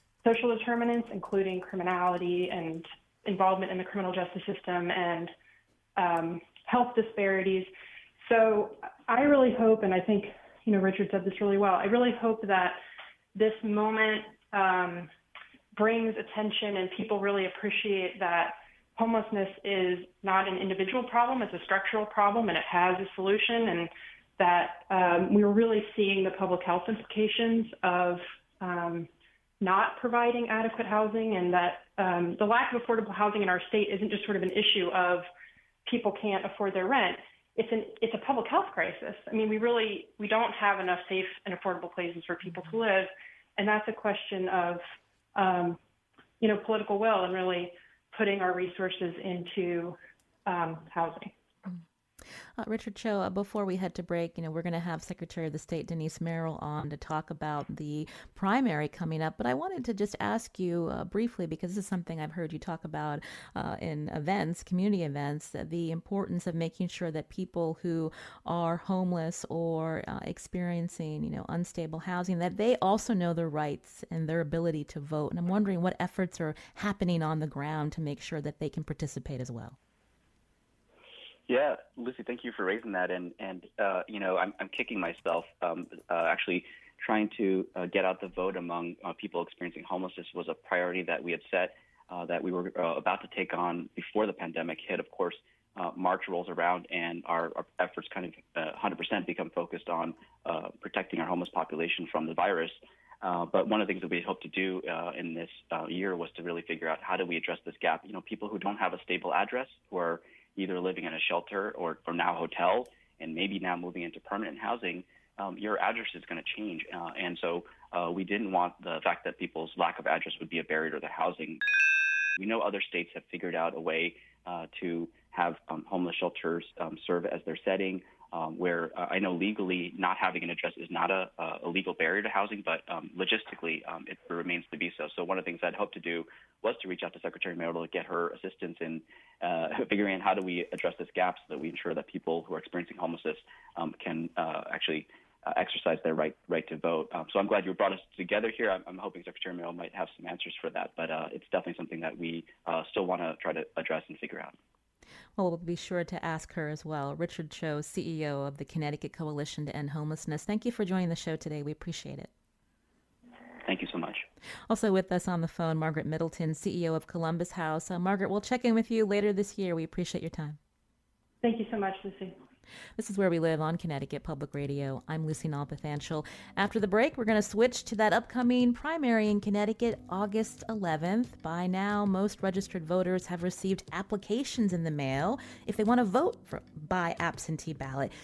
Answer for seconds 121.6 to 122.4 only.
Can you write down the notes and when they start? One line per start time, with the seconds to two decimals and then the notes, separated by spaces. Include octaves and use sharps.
121.61 G#6
121.67 D#7
121.74 G6
121.80 E7